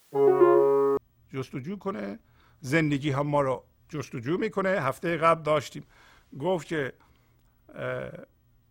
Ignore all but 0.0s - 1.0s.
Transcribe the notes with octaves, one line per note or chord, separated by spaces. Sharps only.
C#3 G#4
F#4
F4